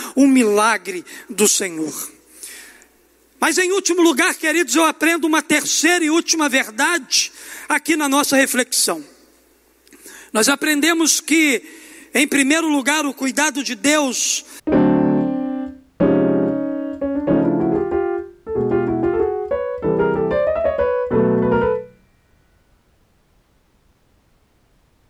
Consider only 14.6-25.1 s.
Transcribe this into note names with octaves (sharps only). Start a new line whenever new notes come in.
D#4
D3 F#3 A3 C4 D4
C3 F3 G#3 C#4 D#4
C#4
D4
C#3 F3 A3 C#4 D#4
D4 E4
E4 F#4
G#4
F4 G4
F4 G4
A4
B2 G#3 F#4 G#4
F4 G4
E4 F#4
F4 G4
A4
F#4 G#4
B4 C#5
C3 E3 G3 A4 B4
G#4 A#4
G4 A4
C5 D5
D#5
E5
C#5 D#5
B4 C#5
B2 F#3 A3 A4 B4
B4
A#4
A4 B4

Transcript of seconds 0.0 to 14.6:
um milagre do Senhor. Mas em último lugar, queridos, eu aprendo uma terceira e última verdade aqui na nossa reflexão. Nós aprendemos que, em primeiro lugar, o cuidado de Deus